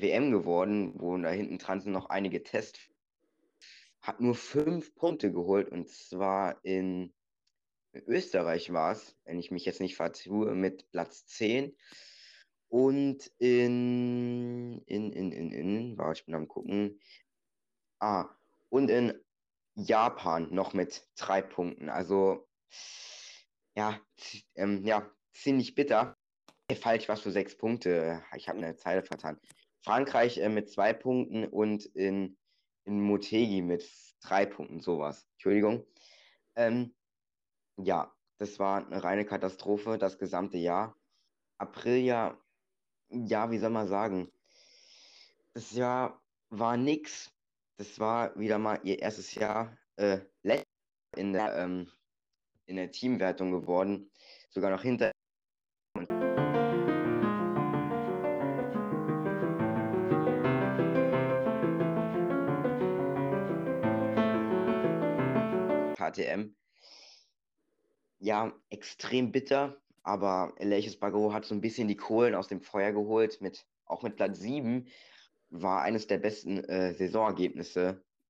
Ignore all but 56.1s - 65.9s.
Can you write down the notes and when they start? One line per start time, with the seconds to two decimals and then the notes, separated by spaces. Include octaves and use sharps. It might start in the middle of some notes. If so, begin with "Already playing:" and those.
Already playing: F3 A3
56.21 C4
56.37 D3
56.54 A#3
56.72 F3
56.88 D#4
57.05 A#2
57.22 G#3
57.39 F3
57.56 D3
57.73 D3
57.90 A#3
58.08 F#3
58.24 D4
58.40 C#3
58.58 B3
58.74 G#3
58.91 D#3
59.08 D#3
59.25 G3
59.42 E3
59.59 A2
59.76 A2
59.93 F#3
60.11 D#3
60.27 B3
60.44 C3
60.61 G3
60.79 E3
60.95 C4
61.13 C3
61.29 C4
61.46 A3
61.62 E3
61.80 E3
61.96 A3
62.14 F3
62.30 C#4
62.48 D3
62.64 B3
62.81 F#3
62.98 C#3
63.16 C#3
63.32 G3
63.49 E3
63.66 C4
63.83 A2
64.00 C4
64.17 A3
64.34 E4
64.51 F#3
64.67 A3
64.84 E3
65.02 D4
65.18 C3
65.35 A3
65.52 F#3
65.69 D4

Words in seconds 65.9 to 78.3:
KTM. Ja, extrem bitter, aber Elias Bagro hat so ein bisschen die Kohlen aus dem Feuer geholt. Mit, auch mit Platz 7 war eines der besten äh, Saisonergebnisse